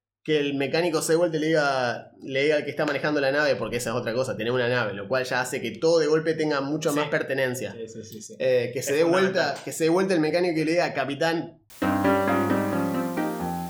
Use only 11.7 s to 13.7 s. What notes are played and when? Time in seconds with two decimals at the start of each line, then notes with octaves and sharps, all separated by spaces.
11.82 G2 C4 D#4
12.04 G3 C#4
12.27 G#2 C#4 F4
12.50 G3 C4 D#4
12.73 F3 C#4
12.94 F3 C4
13.17 A#3 D#4 G4
13.40 F2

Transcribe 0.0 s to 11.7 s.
que el mecánico se vuelve y le diga, le diga al que está manejando la nave, porque esa es otra cosa, tener una nave, lo cual ya hace que todo de golpe tenga mucho Sí. más pertenencia. Sí, sí, sí. sí. Eh, que, se dé vuelta, que se dé vuelta el mecánico y le diga, capitán,